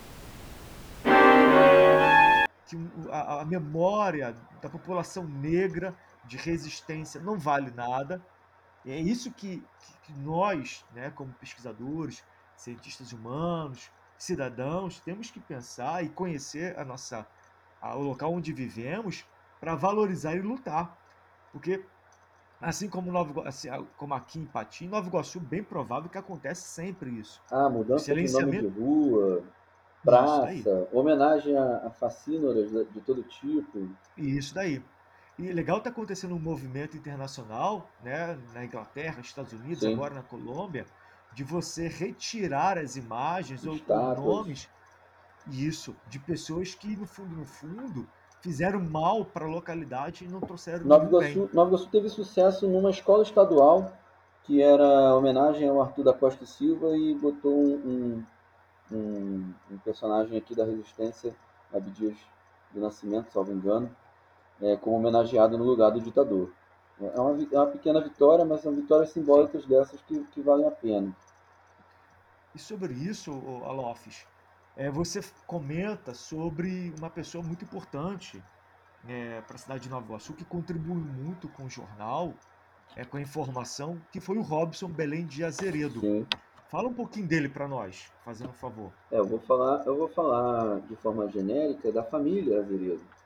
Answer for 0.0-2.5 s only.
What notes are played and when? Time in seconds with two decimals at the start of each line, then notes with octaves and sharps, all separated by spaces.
1.06 D#3 C4 D4 G4 C6
1.47 D#3 C#4 F#4
1.98 G#5 A5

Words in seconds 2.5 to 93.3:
que a, a memória da população negra de resistência não vale nada. E é isso que, que, que nós, né, como pesquisadores, cientistas humanos, cidadãos, temos que pensar e conhecer a nossa, a, o local onde vivemos para valorizar e lutar. Porque Assim como, Nova, assim, como aqui em Pati, em Nova Iguaçu, bem provável que acontece sempre isso. Ah, mudança de nome de rua, praça, homenagem a, a facínoras de todo tipo. Isso daí. E legal está acontecendo um movimento internacional, né, na Inglaterra, Estados Unidos, Sim. agora na Colômbia, de você retirar as imagens ou, nomes, isso, de pessoas que no fundo, no fundo, fizeram mal para a localidade e não trouxeram Nova Iguaçu, Nova Iguaçu teve sucesso numa escola estadual que era homenagem ao Arthur da Costa Silva e botou um, um, um personagem aqui da Resistência, Abdias do Nascimento, salvo engano, é, como homenageado no lugar do ditador. É uma, é uma pequena vitória, mas são vitórias simbólicas dessas que, que valem a pena. E sobre isso, Alofes, é, você comenta sobre uma pessoa muito importante é, para a cidade de Nova Iguaçu, que contribui muito com o jornal, é, com a informação, que foi o Robson Belém de Azeredo. Sim. Fala um pouquinho dele para nós, fazendo um favor. É, eu vou falar, eu vou falar de forma genérica da família Azeredo,